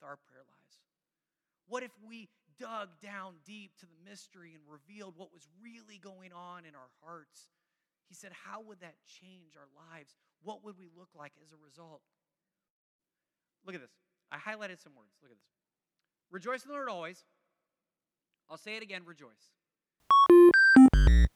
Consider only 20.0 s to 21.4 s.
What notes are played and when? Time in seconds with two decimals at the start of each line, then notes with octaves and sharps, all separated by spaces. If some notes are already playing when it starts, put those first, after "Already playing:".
20.11 C#6
20.30 F4
20.54 G6
20.76 C4
20.94 G1
21.07 A#1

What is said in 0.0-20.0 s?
our prayer lives? What if we dug down deep to the mystery and revealed what was really going on in our hearts? He said, How would that change our lives? What would we look like as a result? Look at this. I highlighted some words. Look at this. Rejoice in the Lord always. I'll say it again rejoice.